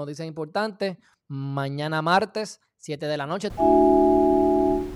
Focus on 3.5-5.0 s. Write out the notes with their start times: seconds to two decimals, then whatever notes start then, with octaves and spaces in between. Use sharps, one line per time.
3.57 A3 D4 E4 F#4 E5 G#5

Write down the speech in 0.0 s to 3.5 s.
noticias importantes. Mañana martes, 7 de la noche,